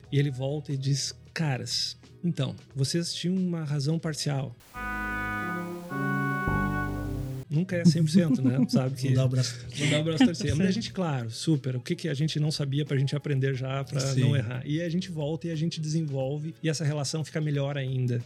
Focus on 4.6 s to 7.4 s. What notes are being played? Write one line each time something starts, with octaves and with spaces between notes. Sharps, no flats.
G#1 G#2 B3
F3
C#3 G3 F#4
G1 D3
C3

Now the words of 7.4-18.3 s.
Nunca é 100%, né? Sabe que... Não dá o braço. Não dá o braço torcer. Mas a gente, claro, super. O que, que a gente não sabia pra gente aprender já pra Sim. não errar. E a gente volta e a gente desenvolve e essa relação fica melhor ainda.